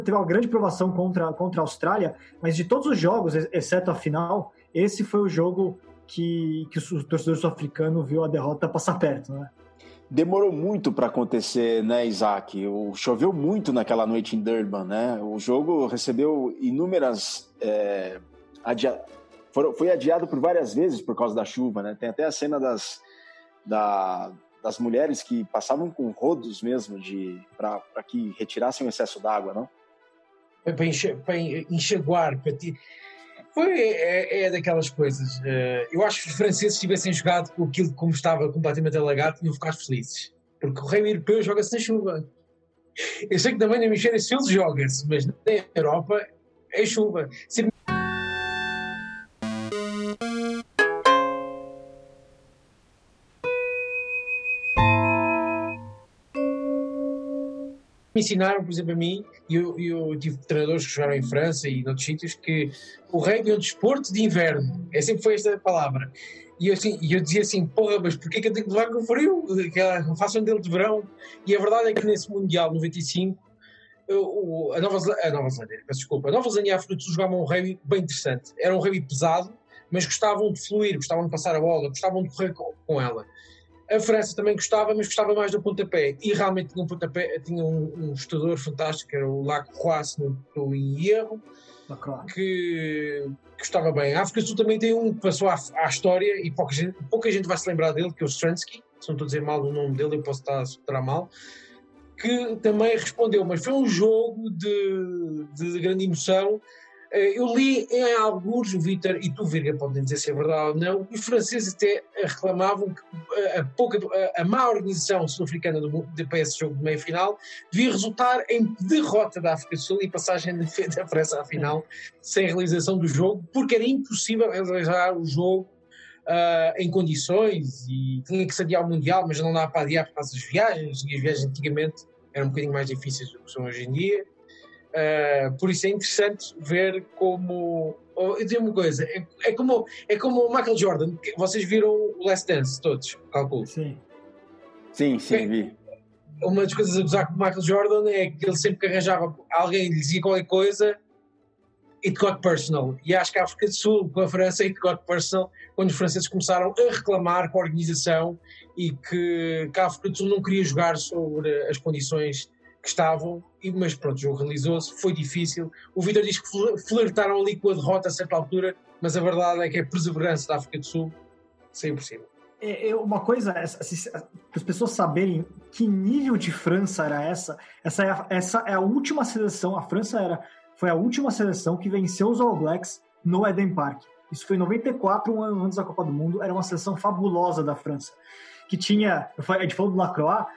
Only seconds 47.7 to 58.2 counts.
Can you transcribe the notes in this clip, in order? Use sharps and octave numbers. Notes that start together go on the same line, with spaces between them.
F1 F#4 A5 F#6 G6
A2
G#3
A#3
E3 G#4
C#3 C5 C6
B4 D#7
G#2 A#3 E4 C5 A5 A#5
C#4 C5 D5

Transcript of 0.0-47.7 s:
teve uma grande provação contra, contra a Austrália, mas de todos os jogos, exceto a final, esse foi o jogo que, que o torcedor sul-africano viu a derrota passar perto, né? Demorou muito para acontecer, né, Isaac? O, choveu muito naquela noite em Durban, né? O jogo recebeu inúmeras. É, foi adiado por várias vezes por causa da chuva, né? Tem até a cena das, da, das mulheres que passavam com rodos mesmo de para que retirassem o excesso d'água, não? Para, enche, para. Foi, é, é, daquelas coisas. Uh, eu acho que os franceses tivessem jogado com aquilo como estava completamente alagado, tinham ficado felizes. Porque o rei europeu joga-se na chuva. Eu sei que também na Hemisfério Sul joga-se, mas na Europa é chuva. Sempre